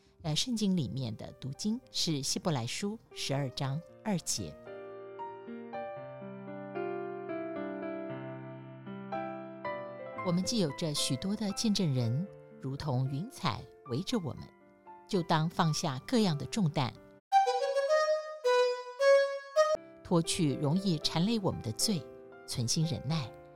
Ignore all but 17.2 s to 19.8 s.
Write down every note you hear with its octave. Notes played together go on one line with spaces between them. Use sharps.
G5
B4
C#5
C#5
D#5
B4
C#5
D#5